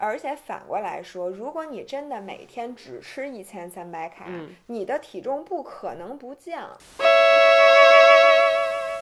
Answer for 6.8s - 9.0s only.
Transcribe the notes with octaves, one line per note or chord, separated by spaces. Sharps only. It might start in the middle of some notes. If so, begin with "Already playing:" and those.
C#5 E5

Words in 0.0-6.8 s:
而且反过来说，如果你真的每天只吃一千三百卡，你的体重不可能不降。